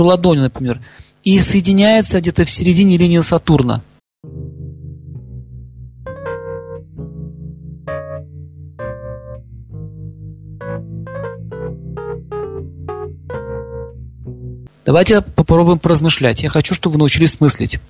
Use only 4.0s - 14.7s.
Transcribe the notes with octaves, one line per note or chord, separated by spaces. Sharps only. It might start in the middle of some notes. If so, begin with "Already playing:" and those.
E2 C3 D#3
C2 B2
G#1 F#2 D#3 C5
C#5
A#4 C5
D2 C#3 E3
F2 D3 C#5 D#5
C2 A#2 C5 D5
A1 G#2 D#3
B1 A2 E3 B4 C#5
C5
C#5
A#4 C5
C#2 C3 E3 A4 B4
G#4 A#4
G#4
G1 F2 D3 G4 A4
F#4 G#4
B4
C#2 B2 A#4 C5
C2 B2